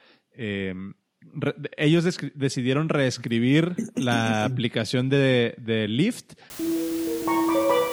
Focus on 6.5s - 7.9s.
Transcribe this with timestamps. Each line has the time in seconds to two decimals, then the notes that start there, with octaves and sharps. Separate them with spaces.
6.59 E4
6.76 B4
6.91 E4
7.07 A#4
7.22 E4
7.28 A#5 C#6
7.39 E4
7.49 B5 D6
7.55 C#5
7.70 B4 B5 D6